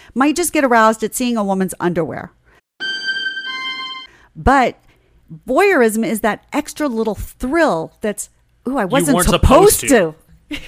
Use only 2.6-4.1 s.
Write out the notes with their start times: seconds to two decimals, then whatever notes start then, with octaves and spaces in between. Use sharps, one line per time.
2.81 G6
3.47 C6